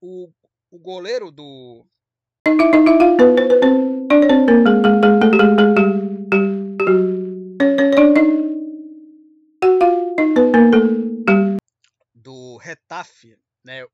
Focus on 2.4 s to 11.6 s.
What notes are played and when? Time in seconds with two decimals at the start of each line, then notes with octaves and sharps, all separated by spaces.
2.46 D#4 D#5
2.59 E4 E5
2.73 D#4 D#5
2.86 E4 E5
3.00 F4 F5
3.19 B3 B4
3.38 C5
3.50 B4
3.62 C4 C5
4.10 D4 D5
4.22 C#5
4.29 C4 C5
4.48 A#3 A#4
4.66 G#3 G#4
4.84 G#3 G#4
5.03 G#3 G#4
5.21 A3 A4
5.33 G4
5.39 G#3 G#4
5.58 G#3 G#4
5.77 G3 G4
6.32 G3 G4
6.80 G4
6.87 F#3 F#4
7.60 C#4 C#5
7.78 C#4 C#5
7.93 C#5
7.97 D4 D5
8.16 D#4 D#5
9.62 F#4 F#5
9.81 F4 F5
10.18 D#4 D#5
10.36 B3 B4
10.54 A#3 A#4
10.73 A3 A4
11.28 G3 G4